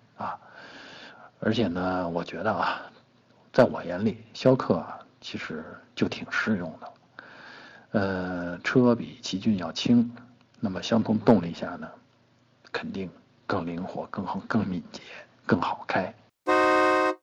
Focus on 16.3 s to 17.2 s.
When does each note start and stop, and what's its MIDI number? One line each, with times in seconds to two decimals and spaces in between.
16.48 17.10 63
16.48 17.10 66
16.48 17.10 72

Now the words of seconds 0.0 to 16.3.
啊。而且呢，我觉得啊，在我眼里，逍客其实就挺适用的。呃，车比奇骏要轻，那么相同动力下呢，肯定更灵活、更好、更敏捷、更好开